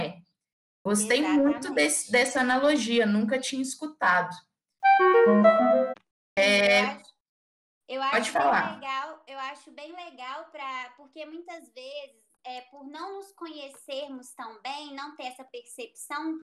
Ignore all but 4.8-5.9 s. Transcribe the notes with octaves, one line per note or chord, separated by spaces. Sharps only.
G5
F#4
A#4
G#3
E5
B3
C5